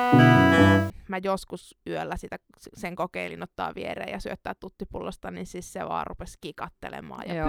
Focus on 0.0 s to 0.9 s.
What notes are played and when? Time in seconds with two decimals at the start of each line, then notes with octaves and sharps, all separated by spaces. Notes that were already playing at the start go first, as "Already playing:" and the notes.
Already playing: B3
0.12 B2 D3
0.19 E4
0.35 F#2
0.51 E3
0.58 G2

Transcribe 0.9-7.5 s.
mä joskus yöllä sitä, sen kokeilin ottaa viereen ja syöttää tuttipullosta, niin siis se vaan rupesi kikattelemaan ja Joo.